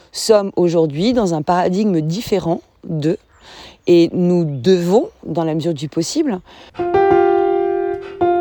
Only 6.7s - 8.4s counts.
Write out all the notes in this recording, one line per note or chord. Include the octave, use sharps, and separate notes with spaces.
F4
G4
F4
F4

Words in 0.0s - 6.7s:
sommes aujourd'hui dans un paradigme différent d'eux et nous devons, dans la mesure du possible,